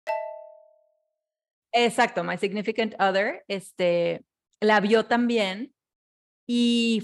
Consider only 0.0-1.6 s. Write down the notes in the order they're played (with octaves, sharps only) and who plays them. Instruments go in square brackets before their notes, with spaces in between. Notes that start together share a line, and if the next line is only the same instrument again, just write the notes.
[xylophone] D#5 E5 A5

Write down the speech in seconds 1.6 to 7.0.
exacto, my significant other, este, la vio también y